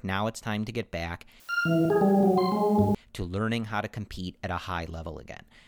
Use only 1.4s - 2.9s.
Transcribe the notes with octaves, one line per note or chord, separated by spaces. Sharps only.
F6
E3
G#4
G3
F#3
C6
G#3
G2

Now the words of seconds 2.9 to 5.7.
to learning how to compete at a high level again.